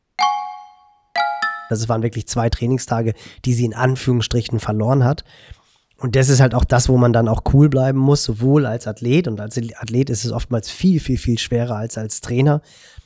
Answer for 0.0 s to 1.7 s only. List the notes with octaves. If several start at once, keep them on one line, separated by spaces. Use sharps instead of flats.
F#5 G#5 C#6
F5 G#5 F6
E6 A6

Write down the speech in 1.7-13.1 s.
Also es waren wirklich zwei Trainingstage, die sie in Anführungsstrichen verloren hat. Und das ist halt auch das, wo man dann auch cool bleiben muss, sowohl als Athlet und als Athlet ist es oftmals viel, viel, viel schwerer als als Trainer.